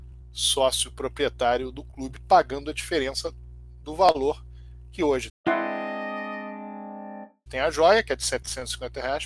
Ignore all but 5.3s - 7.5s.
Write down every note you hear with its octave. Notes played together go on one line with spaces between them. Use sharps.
G#3 C4 D4 E4 D#5 F#5 C6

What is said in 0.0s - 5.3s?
sócio proprietário do clube, pagando a diferença do valor que hoje